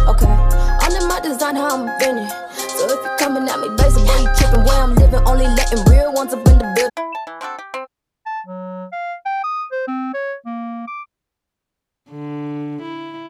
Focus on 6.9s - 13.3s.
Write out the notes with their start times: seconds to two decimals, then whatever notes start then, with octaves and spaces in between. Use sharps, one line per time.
6.97 E4
7.15 A5
7.27 E3
7.41 C4 D4 F#4 A4
7.59 G4
7.74 C4
8.26 A5
8.47 F#3
8.92 F5
9.25 G5
9.44 D#6
9.72 C5
9.88 C4
10.14 C#5
10.46 A#3
10.87 D6
12.09 D3
12.82 E4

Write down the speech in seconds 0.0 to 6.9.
Okay, all in my design, how I'm bending. So if you're coming at me, basic, boy, you tripping where I'm living. Only letting real ones up in the